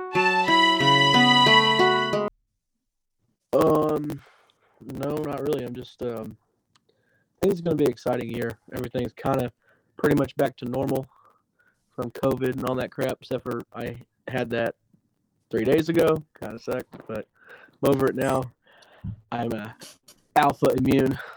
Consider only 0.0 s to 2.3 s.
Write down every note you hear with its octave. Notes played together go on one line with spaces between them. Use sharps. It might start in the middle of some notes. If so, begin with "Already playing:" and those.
Already playing: F#4
F#3 A5
E4 B5
C#3 B5
B3
A3
F#4
G#3